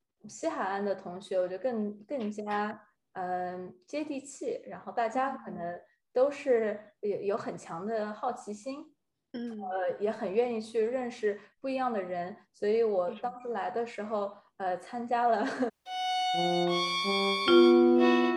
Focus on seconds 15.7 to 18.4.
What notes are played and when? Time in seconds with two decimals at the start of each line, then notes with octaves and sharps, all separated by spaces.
15.88 F#5
16.35 F3
16.70 C#6 D6
17.05 G3
17.48 B3 F4
17.97 E4 F#4